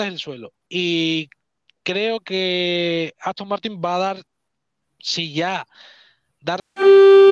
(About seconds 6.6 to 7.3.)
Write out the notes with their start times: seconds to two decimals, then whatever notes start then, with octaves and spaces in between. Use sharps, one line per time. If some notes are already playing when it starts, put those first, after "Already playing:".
6.78 G4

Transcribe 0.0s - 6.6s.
es el suelo. Y creo que Aston Martin va a dar, si ya dar